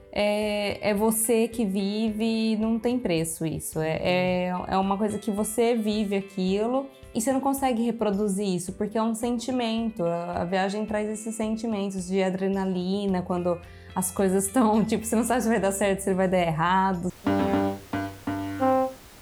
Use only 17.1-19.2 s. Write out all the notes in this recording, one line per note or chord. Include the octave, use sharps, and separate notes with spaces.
G2 G3
F2
G2
G2
G2
C4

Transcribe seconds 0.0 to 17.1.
é, é você que vive, não tem preço isso. É, é, é uma coisa que você vive aquilo e você não consegue reproduzir isso, porque é um sentimento. A, a viagem traz esses sentimentos de adrenalina, quando as coisas estão, tipo, você não sabe se vai dar certo, se vai dar errado,